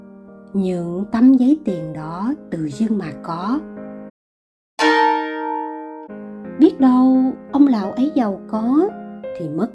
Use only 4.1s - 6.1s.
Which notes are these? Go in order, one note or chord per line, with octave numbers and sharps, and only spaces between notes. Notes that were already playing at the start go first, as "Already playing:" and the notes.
D#4 A#4 A5